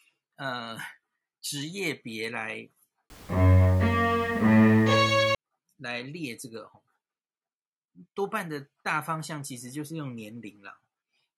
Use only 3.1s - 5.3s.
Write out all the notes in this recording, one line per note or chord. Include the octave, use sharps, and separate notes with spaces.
F#2
A#3
A2
C#5